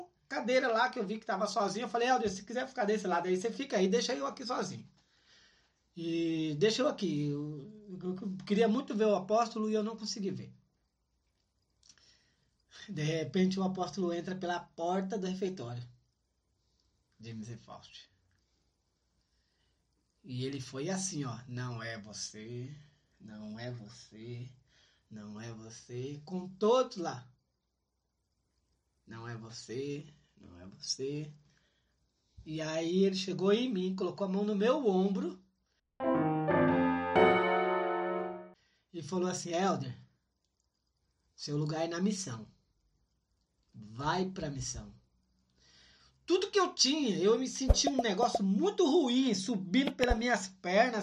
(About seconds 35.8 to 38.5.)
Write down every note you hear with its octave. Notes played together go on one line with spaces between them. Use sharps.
C4 E4
D#3
G#1 F3 D5
F2
F#3 F4 A4 D#5 F#5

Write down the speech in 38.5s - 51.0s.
e falou assim: Helder, seu lugar é na missão. Vai pra missão. Tudo que eu tinha, eu me senti um negócio muito ruim, subindo pelas minhas pernas,